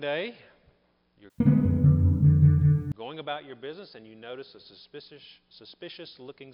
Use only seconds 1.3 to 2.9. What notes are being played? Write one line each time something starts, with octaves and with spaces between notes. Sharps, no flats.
A#3
D3 G#3 B3
F2
D3
F2
D3
D3
D3